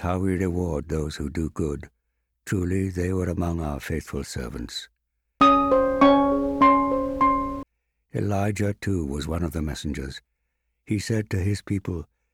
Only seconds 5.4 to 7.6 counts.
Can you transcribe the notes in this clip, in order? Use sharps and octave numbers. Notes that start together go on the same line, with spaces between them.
C#4 D#6
C5
C#4 C#6
G#4
C#4 C6
C5
C#4 C6